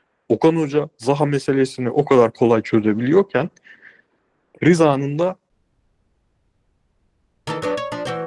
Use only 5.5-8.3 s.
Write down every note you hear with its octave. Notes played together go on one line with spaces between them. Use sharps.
D#3 E3 A4
F#3 B3 D4
C#5
F3 D4
E3 F#4 C5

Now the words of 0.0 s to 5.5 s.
Okan Hoca Zaha meselesini o kadar kolay çözebiliyorken Riza'nın da